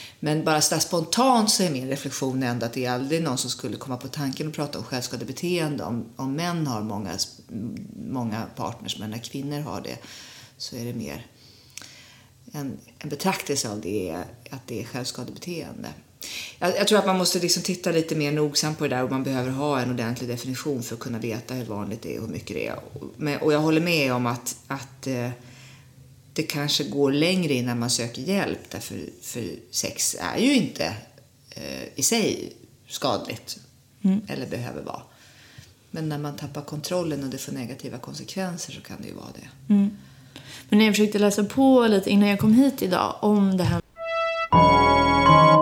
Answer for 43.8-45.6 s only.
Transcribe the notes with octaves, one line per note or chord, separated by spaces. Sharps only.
E5
E1 F#3 C#4 G#4 B5 C#6
D#3 C5 C6 G#6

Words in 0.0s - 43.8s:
Men bara så spontant så är min reflektion ändå att det är aldrig någon som skulle komma på tanken att prata om självskadebeteende om, om män har många, många partners, men när kvinnor har det så är det mer en, en betraktelse av det, att det är självskadebeteende. Jag, jag tror att man måste liksom titta lite mer nogsamt på det där och man behöver ha en ordentlig definition för att kunna veta hur vanligt det är och hur mycket det är. Och, och jag håller med om att, att eh, det kanske går längre innan man söker hjälp därför för sex är ju inte eh, i sig skadligt mm. eller behöver vara. Men när man tappar kontrollen och det får negativa konsekvenser så kan det ju vara det. Mm. Men när jag försökte läsa på lite innan jag kom hit idag om det här